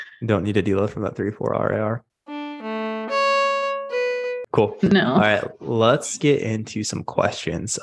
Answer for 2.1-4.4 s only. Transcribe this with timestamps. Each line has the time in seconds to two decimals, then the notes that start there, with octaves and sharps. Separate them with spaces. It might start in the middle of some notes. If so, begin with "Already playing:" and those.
2.29 D4
2.62 A3
3.10 C#5
3.91 B4